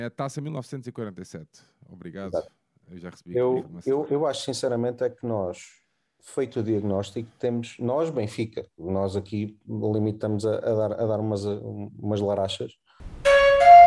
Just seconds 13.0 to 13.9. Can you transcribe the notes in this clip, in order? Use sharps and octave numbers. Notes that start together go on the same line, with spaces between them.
C#5
F5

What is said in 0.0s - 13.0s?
é a taça 1947. Obrigado. Exato. Eu já recebi eu, eu, eu acho, sinceramente, é que nós feito o diagnóstico, temos, nós, Benfica, nós aqui limitamos a, a dar, a dar umas, umas larachas,